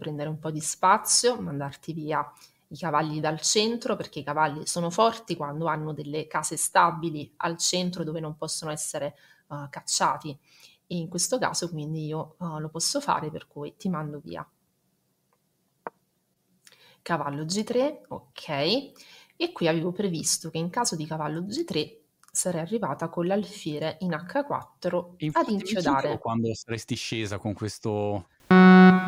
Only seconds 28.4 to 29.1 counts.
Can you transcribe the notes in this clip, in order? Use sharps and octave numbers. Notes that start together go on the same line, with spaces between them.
F#3